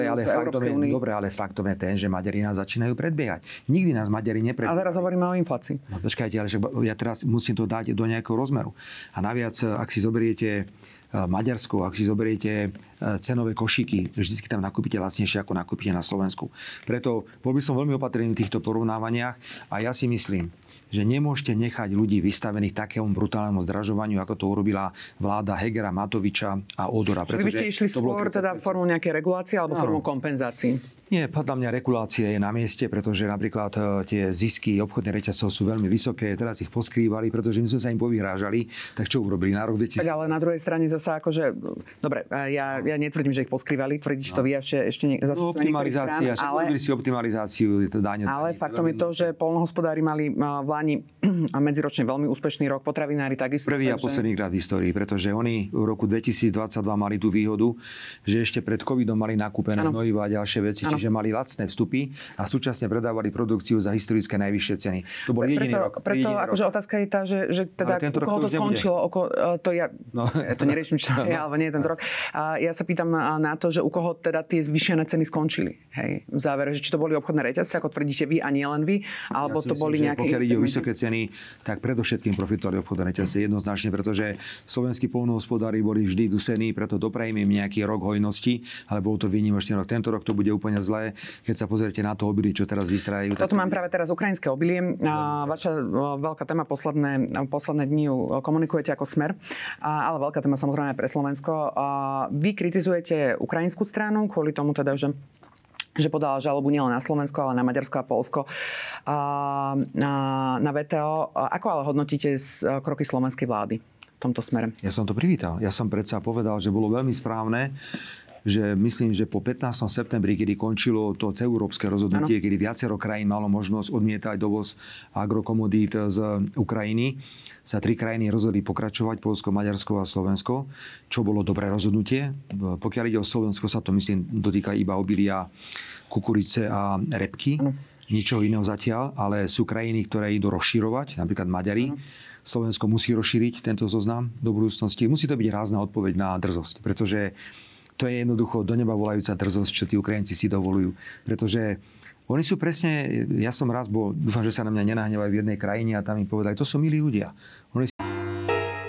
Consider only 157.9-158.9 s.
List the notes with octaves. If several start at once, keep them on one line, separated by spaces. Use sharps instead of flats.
G2 F4
G#4 A#4 E5